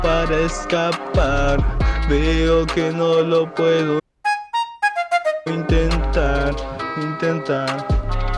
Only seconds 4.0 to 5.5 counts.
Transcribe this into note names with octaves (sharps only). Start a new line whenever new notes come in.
G#5
A#5
G#5
F5
F5
D#5